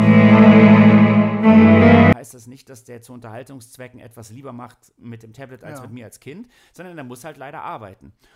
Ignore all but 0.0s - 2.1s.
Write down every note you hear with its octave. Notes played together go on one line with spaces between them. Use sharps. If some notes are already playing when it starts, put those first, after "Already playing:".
Already playing: A2 E3 G#3
A3
A3
G2 E3 G#3 A3
A#3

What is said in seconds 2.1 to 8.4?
heißt das nicht, dass der zu Unterhaltungszwecken etwas lieber macht mit dem Tablet als Ja. mit mir als Kind, sondern der muss halt leider arbeiten.